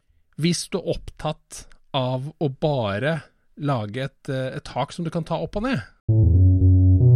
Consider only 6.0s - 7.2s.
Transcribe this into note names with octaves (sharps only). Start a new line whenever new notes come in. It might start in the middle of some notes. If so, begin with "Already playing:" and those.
A2
E2
F#2
F#2
B2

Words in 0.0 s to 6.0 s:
hvis du er opptatt av å bare lage et, et tak som du kan ta opp og ned,